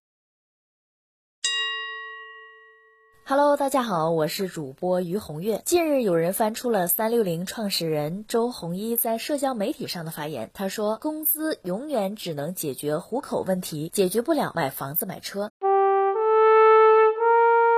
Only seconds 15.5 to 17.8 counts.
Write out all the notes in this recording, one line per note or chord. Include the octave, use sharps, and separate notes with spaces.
G4
A4
A#4